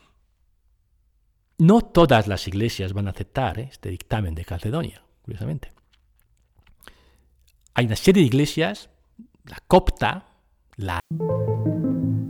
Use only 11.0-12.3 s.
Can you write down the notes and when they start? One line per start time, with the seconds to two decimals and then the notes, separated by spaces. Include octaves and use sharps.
11.11 E3
11.20 A4
11.29 A2 C5
11.48 A2 A4
11.66 E3 D#4
11.84 E3 C4
12.03 A2 C4